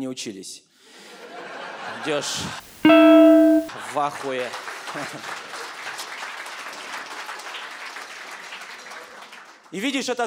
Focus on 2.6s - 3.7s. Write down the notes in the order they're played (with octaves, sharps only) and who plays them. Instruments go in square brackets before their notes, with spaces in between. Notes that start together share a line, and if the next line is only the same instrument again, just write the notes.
[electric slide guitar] D#4 E5